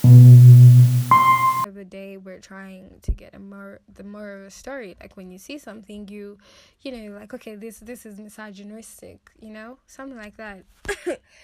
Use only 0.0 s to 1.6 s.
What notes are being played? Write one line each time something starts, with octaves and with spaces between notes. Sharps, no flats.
B2
C6